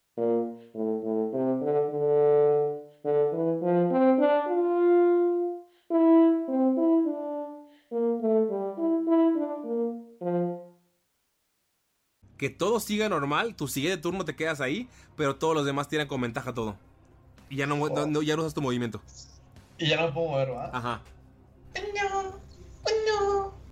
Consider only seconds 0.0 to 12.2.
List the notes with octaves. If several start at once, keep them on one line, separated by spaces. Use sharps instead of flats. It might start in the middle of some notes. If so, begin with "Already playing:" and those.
A#2
A2
A2
C3
D3
D3
D3
E3
F3
C4
D4
F4
E4
C4
E4
D4
A#3
A3
G3
E4
E4
D4
A#3
F3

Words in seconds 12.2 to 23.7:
Que todo siga normal. Tu siguiente turno te quedas ahí. Pero todos los demás tienen con ventaja todo. Y ya no, no- no- ya no usas tu movimiento. Y ya no me puedo mover, ¿verdad? Ajá. No, no.